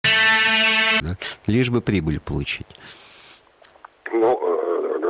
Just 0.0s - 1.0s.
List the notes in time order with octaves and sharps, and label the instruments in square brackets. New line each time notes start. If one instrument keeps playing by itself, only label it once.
[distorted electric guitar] A3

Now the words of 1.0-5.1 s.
да, лишь бы прибыль получить. Ну, э,